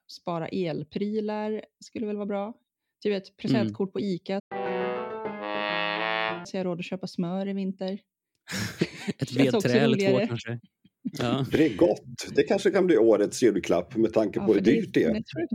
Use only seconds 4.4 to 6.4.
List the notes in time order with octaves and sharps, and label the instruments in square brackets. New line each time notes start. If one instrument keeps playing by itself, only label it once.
[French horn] B2 [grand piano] G3 G4
[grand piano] F#3 F#4
G#3 G#4
A3 A4
A3 A4
G#3 G#4
[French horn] G#2
[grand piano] G#3 G#4
F3 F4
[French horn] A2
[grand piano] F3 F4